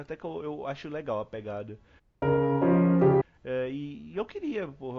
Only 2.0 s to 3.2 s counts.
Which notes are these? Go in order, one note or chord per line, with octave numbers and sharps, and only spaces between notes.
C#3 A#4
F3 C#4
C#3 G4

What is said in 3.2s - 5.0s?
É, e, e eu queria, porra.